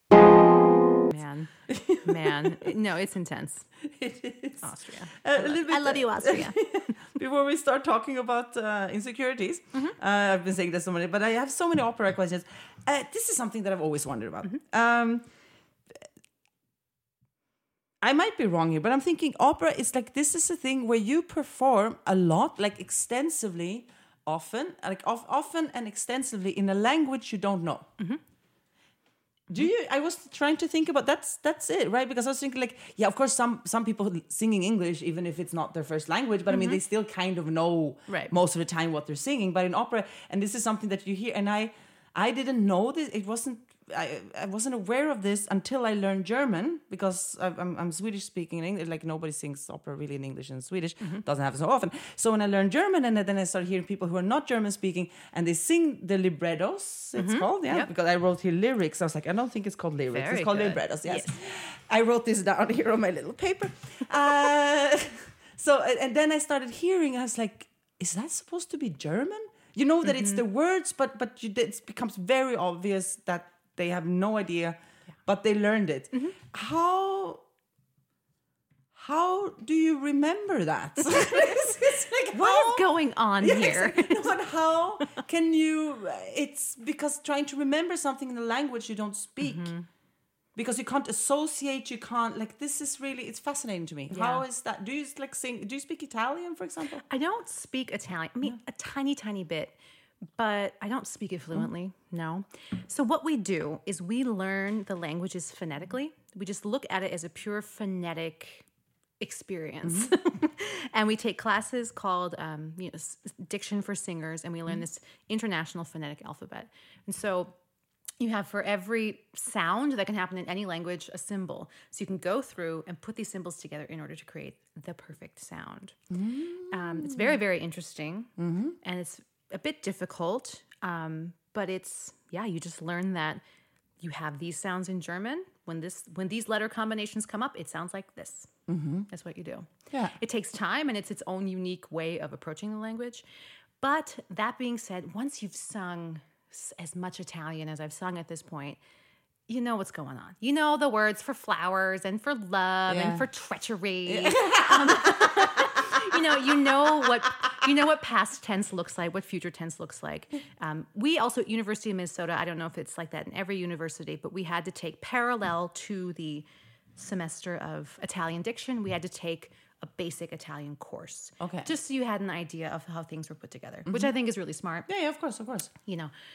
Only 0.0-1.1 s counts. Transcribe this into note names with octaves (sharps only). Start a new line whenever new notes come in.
F3 G#3 B3 C4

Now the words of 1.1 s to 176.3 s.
Man, man, no, it's intense. It is. Austria. A little bit- I love you, Austria. Before we start talking about uh, insecurities, uh, I've been saying this so many, but I have so many opera questions. Uh, this is something that I've always wondered about. Um, I might be wrong here, but I'm thinking opera is like this is a thing where you perform a lot, like extensively, often, like of, often and extensively in a language you don't know. Do you? I was trying to think about that's that's it, right? Because I was thinking like, yeah, of course, some some people singing English, even if it's not their first language, but I mean, they mm-hmm. still kind of know Right. most of the time what they're singing. But in opera, and this is something that you hear, and I I didn't know this. It wasn't. I, I wasn't aware of this until I learned German because I- I'm, I'm Swedish speaking in English. Like nobody sings opera really in English and Swedish mm-hmm. doesn't happen so often. So when I learned German and then I started hearing people who are not German speaking and they sing the librettos, it's mm-hmm. called yeah. Yep. Because I wrote here lyrics. I was like, I don't think it's called lyrics. Very it's called good. librettos. Yes. Yes. I wrote this down here on my little paper. Uh, so and then I started hearing. I was like, is that supposed to be German? You know that it's mm-hmm. the words, but but you, it becomes very obvious that they have no idea, but they learned it. How how do you remember that? Like, What how- is going on Yeah, here? but how can you? It's because trying to remember something in a language you don't speak, Mm-hmm. because you can't associate. You can't like. This is really. It's fascinating to me. How Yeah. is that? Do you like sing? Do you speak Italian, for example? I don't speak Italian. I mean, a tiny, tiny bit, but I don't speak it fluently. No. So, what we do is we learn the languages phonetically. We just look at it as a pure phonetic experience. and we take classes called um, you know, Diction for Singers, and we learn this international phonetic alphabet. And so, you have for every sound that can happen in any language a symbol. So you can go through and put these symbols together in order to create the perfect sound. Um, it's very, very interesting and it's a bit difficult. Um, but it's, yeah, you just learn that you have these sounds in German. When this, when these letter combinations come up, it sounds like this. That's what you do. Yeah. It takes time and it's its own unique way of approaching the language. But that being said, once you've sung as much Italian as I've sung at this point, you know what's going on. You know the words for flowers and for love Yeah. and for treachery. Um, you know, you know what you know what past tense looks like, what future tense looks like. Um, we also at University of Minnesota. I don't know if it's like that in every university, but we had to take parallel to the semester of Italian diction. We had to take a basic Italian course. Okay. Mm-hmm. just so you had an idea of how things were put together, which I think is really smart Yeah, yeah, of course, of course. you know.